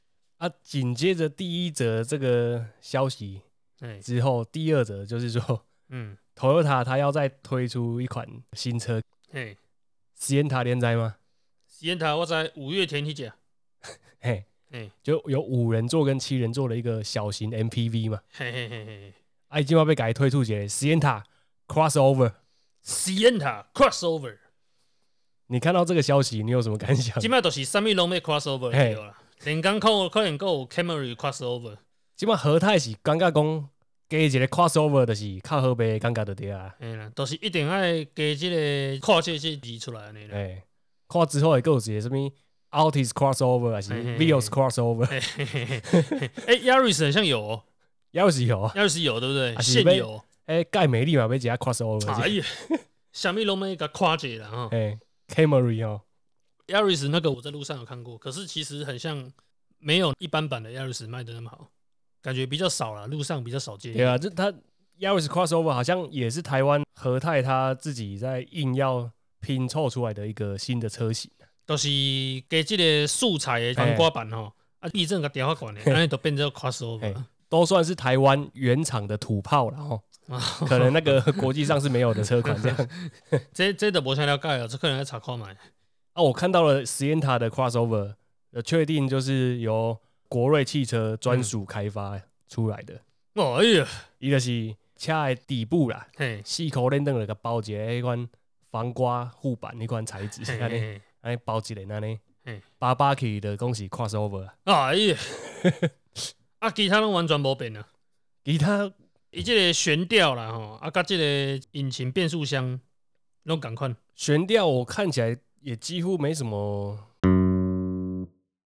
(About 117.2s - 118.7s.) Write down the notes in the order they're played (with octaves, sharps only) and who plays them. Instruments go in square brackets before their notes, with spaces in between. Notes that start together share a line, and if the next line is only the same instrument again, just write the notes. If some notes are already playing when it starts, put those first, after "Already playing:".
[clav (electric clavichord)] F#2